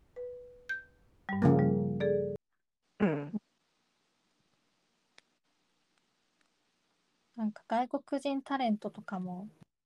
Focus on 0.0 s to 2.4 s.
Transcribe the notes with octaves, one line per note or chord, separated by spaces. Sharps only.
B4
G6
G2 G3
C#3 F3 A#3
G3
G#4 A4 D5